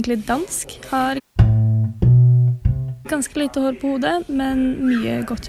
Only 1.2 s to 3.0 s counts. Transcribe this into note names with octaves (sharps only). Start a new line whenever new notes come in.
A2
B2
C3